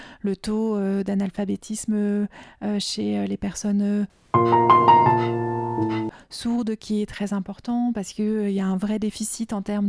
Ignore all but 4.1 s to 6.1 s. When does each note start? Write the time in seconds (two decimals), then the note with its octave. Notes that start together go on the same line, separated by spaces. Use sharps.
4.34 A#2 C6
4.52 A#5
4.70 C6
4.88 A#5
5.06 A#2 A5
5.77 A2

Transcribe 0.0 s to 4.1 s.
le taux d'analphabétisme chez les personnes